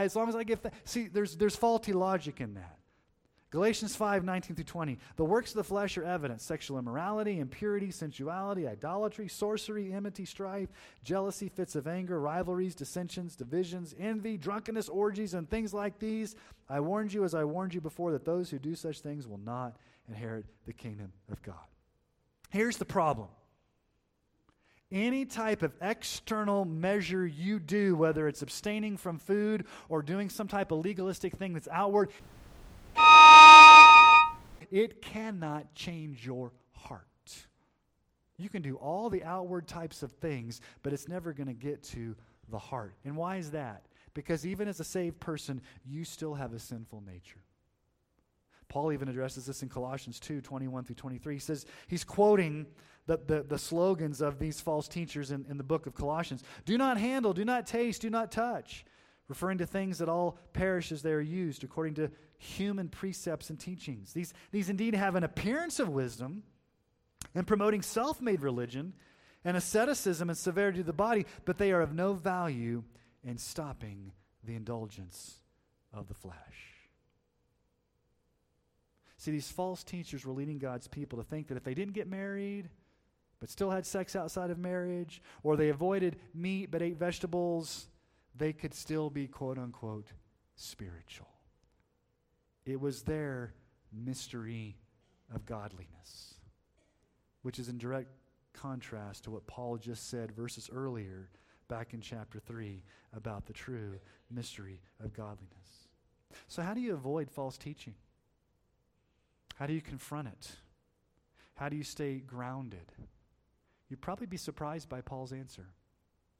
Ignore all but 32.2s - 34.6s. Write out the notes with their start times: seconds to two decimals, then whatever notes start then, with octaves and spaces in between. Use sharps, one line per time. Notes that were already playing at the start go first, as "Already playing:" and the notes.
33.02 A#5 D#6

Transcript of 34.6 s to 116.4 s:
it cannot change your heart. You can do all the outward types of things, but it's never going to get to the heart. And why is that? Because even as a saved person, you still have a sinful nature. Paul even addresses this in Colossians 2 21 through 23. He says, he's quoting the, the, the slogans of these false teachers in, in the book of Colossians Do not handle, do not taste, do not touch, referring to things that all perish as they are used according to human precepts and teachings. These, these indeed have an appearance of wisdom and promoting self made religion and asceticism and severity of the body, but they are of no value in stopping the indulgence of the flesh. See, these false teachers were leading God's people to think that if they didn't get married, but still had sex outside of marriage, or they avoided meat but ate vegetables, they could still be quote unquote spiritual. It was their mystery of godliness, which is in direct contrast to what Paul just said verses earlier back in chapter 3 about the true mystery of godliness. So, how do you avoid false teaching? How do you confront it? How do you stay grounded? You'd probably be surprised by Paul's answer